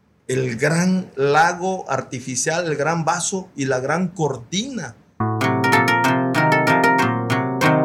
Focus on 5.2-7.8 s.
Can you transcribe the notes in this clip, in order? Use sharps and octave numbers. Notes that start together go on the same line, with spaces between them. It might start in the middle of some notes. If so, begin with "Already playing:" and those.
Already playing: A2 F#4
C3 F#3
A#4
A#2 F3 A4
A#4
C3 F3 C5
C3 D#3 F#3 A#4
A4
C3 F3 A#4
A#4
A#2 F#3 C5
C3 F#3
C3 D#3 F#3 C5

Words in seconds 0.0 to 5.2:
el gran lago artificial, el gran vaso y la gran cortina